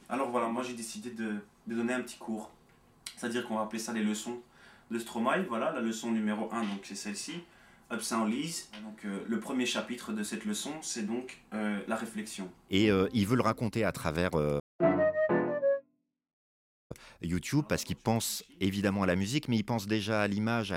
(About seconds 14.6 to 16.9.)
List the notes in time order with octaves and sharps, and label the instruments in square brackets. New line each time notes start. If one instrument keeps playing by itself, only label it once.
[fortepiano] F#2 D3 F3 [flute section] E5
[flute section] D#5
D#5
[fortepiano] C3 F3 G#3 B3 D4 [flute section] D5
[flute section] D5
C#5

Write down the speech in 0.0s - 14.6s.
Alors voilà, moi j'ai décidé de, de donner un petit cours. C'est-à-dire qu'on va appeler ça les leçons de Stromae. Voilà, la leçon numéro 1, donc c'est celle-ci. Upsound Lease. Donc euh, le premier chapitre de cette leçon, c'est donc euh, la réflexion. Et euh, il veut le raconter à travers